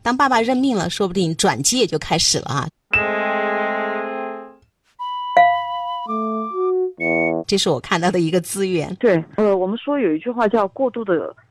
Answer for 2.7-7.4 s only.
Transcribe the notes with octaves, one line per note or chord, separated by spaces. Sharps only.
G#3 A3 C4 G#4 E7
B5
F5
A3 D6
F#4
E2 C#7